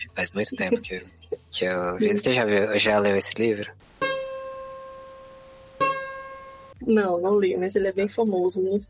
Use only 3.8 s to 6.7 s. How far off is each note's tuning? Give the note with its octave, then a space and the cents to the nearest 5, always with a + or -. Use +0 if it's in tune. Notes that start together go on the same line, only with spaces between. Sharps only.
C5 +25
C5 +45